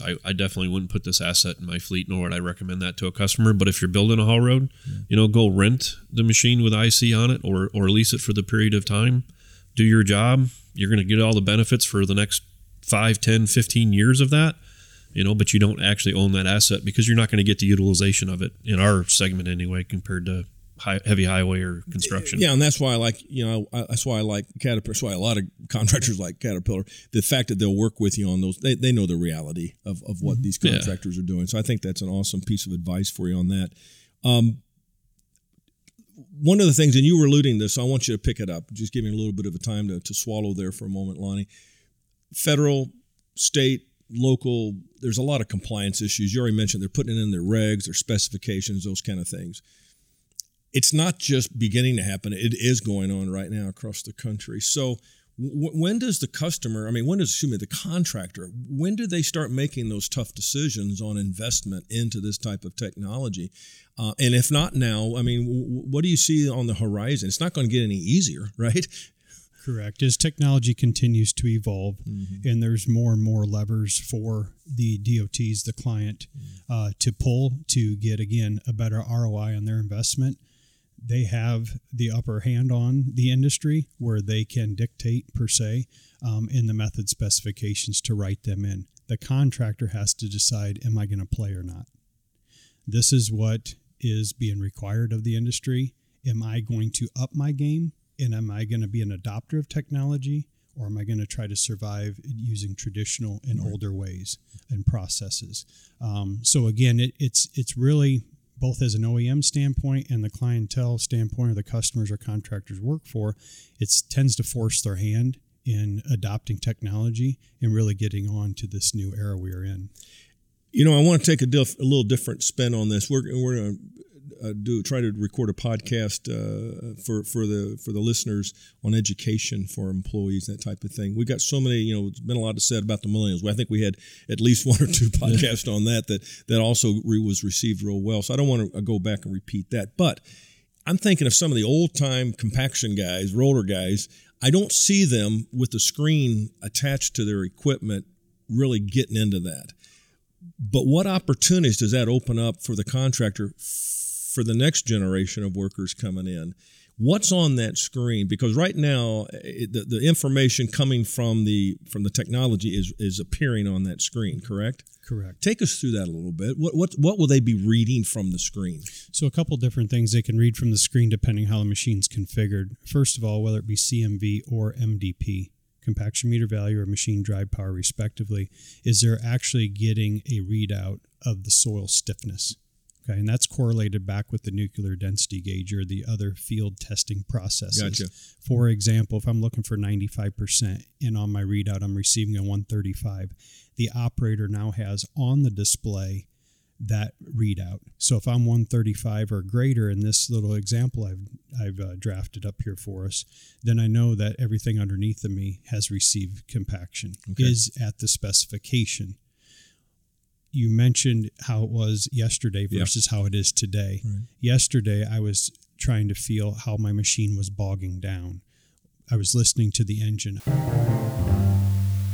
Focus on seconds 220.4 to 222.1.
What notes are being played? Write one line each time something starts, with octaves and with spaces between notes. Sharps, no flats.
C3 D#3
A#2 D3
A2 C3
F2
G2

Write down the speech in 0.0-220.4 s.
I, I, definitely wouldn't put this asset in my fleet, nor would I recommend that to a customer. But if you're building a haul road, yeah. you know, go rent the machine with IC on it, or or lease it for the period of time. Do your job, you're going to get all the benefits for the next 5 10 15 years of that you know but you don't actually own that asset because you're not going to get the utilization of it in our segment anyway compared to high, heavy highway or construction yeah and that's why i like you know I, that's why i like caterpillar that's why a lot of contractors like caterpillar the fact that they'll work with you on those they, they know the reality of, of what mm-hmm. these contractors yeah. are doing so i think that's an awesome piece of advice for you on that um, one of the things, and you were alluding to this, so I want you to pick it up. Just give me a little bit of a time to, to swallow there for a moment, Lonnie. Federal, state, local, there's a lot of compliance issues. You already mentioned they're putting in their regs, their specifications, those kind of things. It's not just beginning to happen, it is going on right now across the country. So, when does the customer i mean when does excuse me the contractor when do they start making those tough decisions on investment into this type of technology uh, and if not now i mean w- what do you see on the horizon it's not going to get any easier right correct as technology continues to evolve mm-hmm. and there's more and more levers for the dots the client mm-hmm. uh, to pull to get again a better roi on their investment they have the upper hand on the industry where they can dictate per se um, in the method specifications to write them in. The contractor has to decide, am I going to play or not? This is what is being required of the industry. Am I going to up my game and am I going to be an adopter of technology or am I going to try to survive using traditional and older ways and processes? Um, so again, it, it's it's really both as an OEM standpoint and the clientele standpoint or the customers or contractors work for, it tends to force their hand in adopting technology and really getting on to this new era we are in. You know, I want to take a, diff, a little different spin on this. We're, we're going to uh, do try to record a podcast uh, for for the for the listeners on education for employees, that type of thing. We've got so many, you know, it's been a lot to said about the millennials. I think we had at least one or two podcasts on that that that also re- was received real well. So I don't want to go back and repeat that, but I'm thinking of some of the old time compaction guys, roller guys. I don't see them with the screen attached to their equipment really getting into that. But what opportunities does that open up for the contractor for the next generation of workers coming in? What's on that screen? Because right now it, the, the information coming from the from the technology is is appearing on that screen correct? Correct. Take us through that a little bit. What what, what will they be reading from the screen? So a couple different things they can read from the screen depending how the machine's configured. First of all whether it be cmv or mdp compaction meter value or machine drive power respectively is they're actually getting a readout of the soil stiffness Okay, and that's correlated back with the nuclear density gauge or the other field testing processes. Gotcha. For example, if I'm looking for 95% and on my readout I'm receiving a 135, the operator now has on the display that readout. So if I'm 135 or greater in this little example I've I've uh, drafted up here for us, then I know that everything underneath of me has received compaction okay. is at the specification you mentioned how it was yesterday versus how it is today. Right. Yesterday, I was trying to feel how my machine was bogging down. I was listening to the engine.